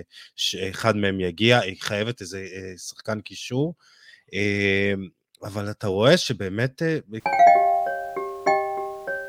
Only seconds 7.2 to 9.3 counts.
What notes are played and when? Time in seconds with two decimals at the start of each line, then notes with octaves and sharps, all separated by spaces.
7.26 C#5 G#5
7.33 G5
7.39 F5
7.47 D#5 G5
7.55 G4
7.86 C#5
8.17 G4
8.46 G4 D#5 G5
8.77 G4
9.07 C#5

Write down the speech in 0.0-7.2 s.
שאחד מהם יגיע, היא חייבת איזה שחקן קישור. אבל אתה רואה שבאמת אה,